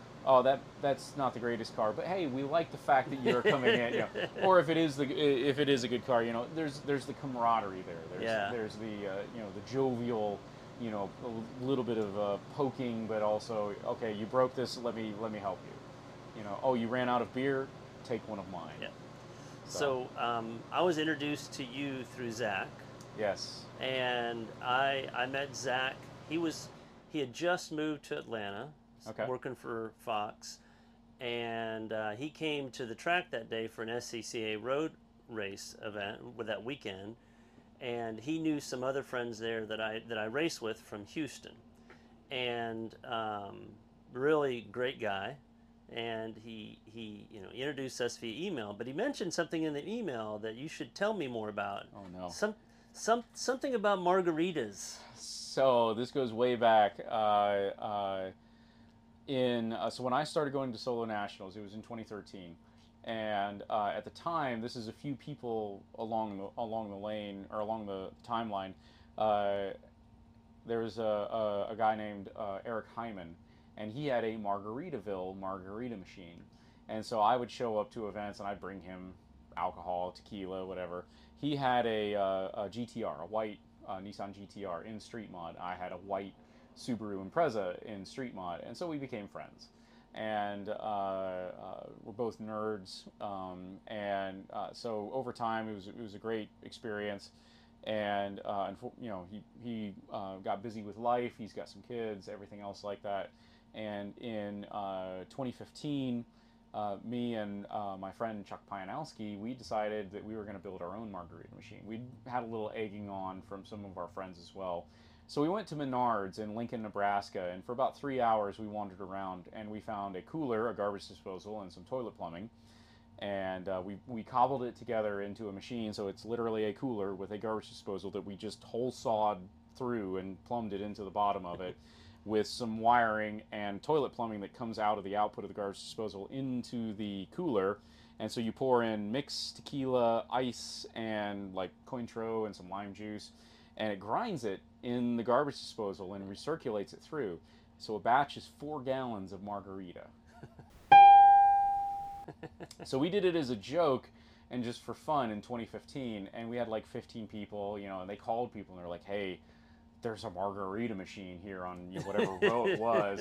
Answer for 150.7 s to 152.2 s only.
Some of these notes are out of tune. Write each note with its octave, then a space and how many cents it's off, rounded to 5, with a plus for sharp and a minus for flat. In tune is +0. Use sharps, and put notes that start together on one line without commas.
G5 +35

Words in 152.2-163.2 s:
So we did it as a joke and just for fun in 2015 and we had like 15 people you know and they called people and they're like hey there's a margarita machine here on you know, whatever row it was.